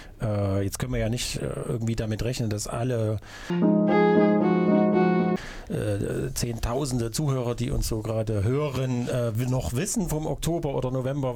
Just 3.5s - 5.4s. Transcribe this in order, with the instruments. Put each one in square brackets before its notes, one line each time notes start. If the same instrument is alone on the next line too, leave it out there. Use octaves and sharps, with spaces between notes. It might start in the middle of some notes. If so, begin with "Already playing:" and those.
Already playing: [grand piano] F3
G#3 D#4
[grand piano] F3 [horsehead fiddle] G#4
[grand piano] G#3 D#4
[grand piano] F3 [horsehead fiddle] F#4
[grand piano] G#3 D#4
[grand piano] F3 [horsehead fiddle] F#4
[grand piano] G#3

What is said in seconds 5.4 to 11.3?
äh, Zehntausende Zuhörer, die uns so gerade hören, äh, noch wissen vom Oktober oder November,